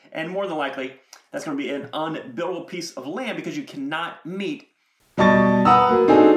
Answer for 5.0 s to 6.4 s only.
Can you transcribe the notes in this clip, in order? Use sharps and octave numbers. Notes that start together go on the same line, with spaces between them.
B2 G3 D#5 A5 C#6 A6
B4 F#5 A#5 D#6 E6
F#3 A#3
C4 D4 D#4 F#4 G#4 A4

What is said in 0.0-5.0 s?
and more than likely, that's going to be an unbuildable piece of land because you cannot meet